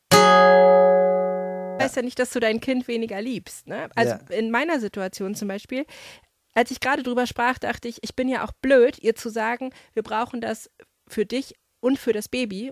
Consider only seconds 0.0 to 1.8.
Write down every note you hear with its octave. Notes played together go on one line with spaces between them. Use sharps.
F#3 G#4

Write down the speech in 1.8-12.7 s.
heißt ja nicht, dass du dein Kind weniger liebst. Ne? Also Ja. in meiner Situation zum Beispiel, als ich gerade drüber sprach, dachte ich, ich bin ja auch blöd, ihr zu sagen, wir brauchen das für dich und für das Baby.